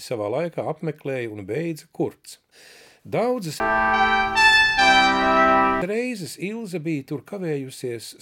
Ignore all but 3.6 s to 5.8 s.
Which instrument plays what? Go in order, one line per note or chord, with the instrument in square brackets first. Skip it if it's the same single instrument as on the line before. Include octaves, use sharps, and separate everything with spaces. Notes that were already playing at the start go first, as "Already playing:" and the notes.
Already playing: [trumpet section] A3 E4 G4
G5
A5
G3 C4 E4 G4 G5
E5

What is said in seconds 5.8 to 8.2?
reizes Ilze bija tur kavējusies